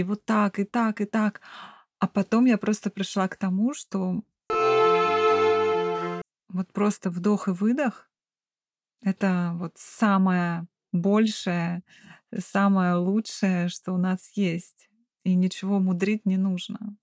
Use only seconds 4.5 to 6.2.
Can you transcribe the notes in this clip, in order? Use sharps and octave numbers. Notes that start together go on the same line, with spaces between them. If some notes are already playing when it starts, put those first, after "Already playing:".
Already playing: F4 A4
C3
F3
G2
G2
G2
F3
F3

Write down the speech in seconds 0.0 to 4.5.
и вот так, и так, и так. А потом я просто пришла к тому, что